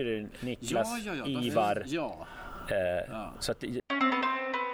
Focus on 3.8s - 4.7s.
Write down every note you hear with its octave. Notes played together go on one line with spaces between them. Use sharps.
C#4
C4
B3
C4
B3